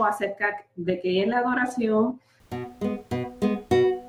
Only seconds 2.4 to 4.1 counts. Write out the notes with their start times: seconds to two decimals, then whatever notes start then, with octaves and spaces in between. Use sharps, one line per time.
2.51 B2
2.81 G#3 B3
3.11 B2
3.42 G#3 B3
3.71 B2 F#4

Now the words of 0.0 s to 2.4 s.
acerca de qué es la adoración